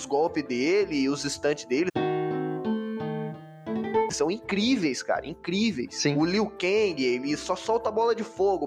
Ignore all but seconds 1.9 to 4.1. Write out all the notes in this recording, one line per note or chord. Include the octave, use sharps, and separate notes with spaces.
D#3 D#4 F#4
C4
A3
D#3
D#3
A3 E4
F#4
G4
A4